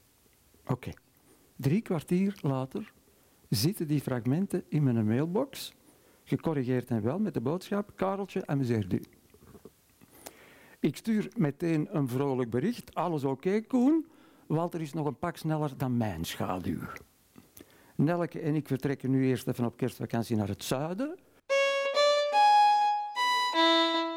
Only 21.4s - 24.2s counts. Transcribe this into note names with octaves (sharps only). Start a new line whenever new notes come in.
C#5
D5
G#5
B5
E4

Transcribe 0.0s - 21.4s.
Oké. Drie kwartier later zitten die fragmenten in mijn mailbox. Gecorrigeerd en wel met de boodschap: Kareltje, amuseert u. Ik stuur meteen een vrolijk bericht. Alles oké, Koen? Walter is nog een pak sneller dan mijn schaduw. Nelke en ik vertrekken nu eerst even op kerstvakantie naar het zuiden.